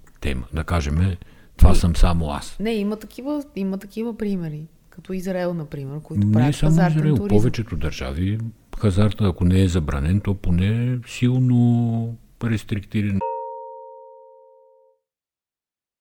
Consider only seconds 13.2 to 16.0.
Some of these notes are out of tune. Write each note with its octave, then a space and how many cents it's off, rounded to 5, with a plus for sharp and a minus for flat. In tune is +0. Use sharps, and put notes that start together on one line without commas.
A4 +30 C5 +10 A#5 +0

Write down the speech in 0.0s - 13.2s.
тема. Да кажем, това не, съм само аз. Не, има такива, има такива примери. Като Израел, например, които не правят само хазартен Израел. туризъм. Повечето държави хазарта, ако не е забранен, то поне е силно рестриктиран